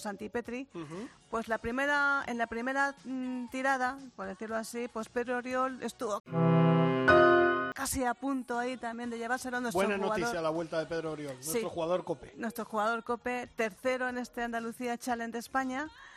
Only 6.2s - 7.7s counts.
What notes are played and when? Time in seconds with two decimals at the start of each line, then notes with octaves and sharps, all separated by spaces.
6.31 C3 E3
7.08 F4 D#5 D#6 F#6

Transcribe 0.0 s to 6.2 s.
Santipetri, pues la primera, en la primera mm, tirada, por decirlo así, pues Pedro Oriol estuvo